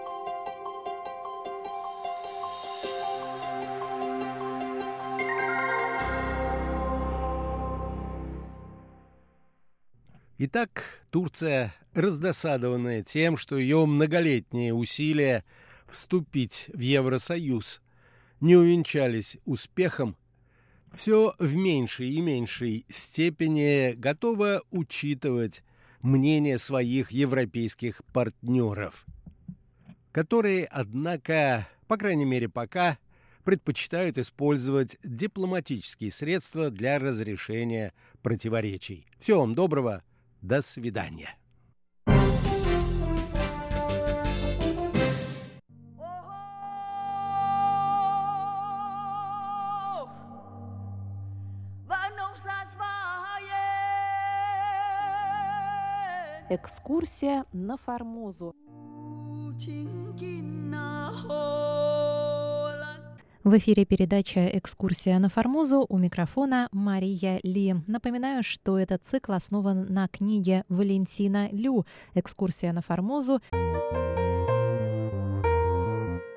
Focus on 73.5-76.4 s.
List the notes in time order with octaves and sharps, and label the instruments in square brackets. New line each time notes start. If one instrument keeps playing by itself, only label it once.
[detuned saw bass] F2 [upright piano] A#4
[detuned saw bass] E2
[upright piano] D5
[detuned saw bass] E2 [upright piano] C5
[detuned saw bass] F2 [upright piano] A#4
[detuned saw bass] A#2 [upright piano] C5
[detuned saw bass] A2
G2
[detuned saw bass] E2 [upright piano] A#4
[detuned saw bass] F2
A2
F2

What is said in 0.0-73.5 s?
Итак, Турция, раздосадованная тем, что ее многолетние усилия вступить в Евросоюз не увенчались успехом, все в меньшей и меньшей степени готова учитывать мнение своих европейских партнеров, которые, однако, по крайней мере пока, предпочитают использовать дипломатические средства для разрешения противоречий. Всего вам доброго! До свидания. Экскурсия на Формозу. В эфире передача «Экскурсия на Формозу» у микрофона Мария Ли. Напоминаю, что этот цикл основан на книге Валентина Лю «Экскурсия на Формозу.